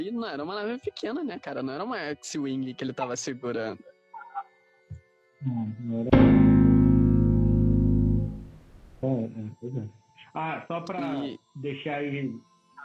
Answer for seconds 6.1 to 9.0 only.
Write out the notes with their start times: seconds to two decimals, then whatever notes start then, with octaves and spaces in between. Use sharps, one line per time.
6.12 G#1 A#2 C4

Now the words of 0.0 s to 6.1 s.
E não era uma nave pequena, né, cara? Não era uma X-Wing que ele tava segurando. Não, não era.